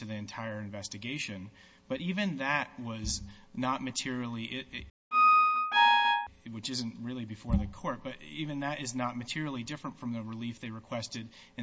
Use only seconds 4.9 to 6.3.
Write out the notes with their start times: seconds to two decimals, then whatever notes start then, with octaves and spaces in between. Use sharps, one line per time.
5.13 D#6
5.72 G#5 A#5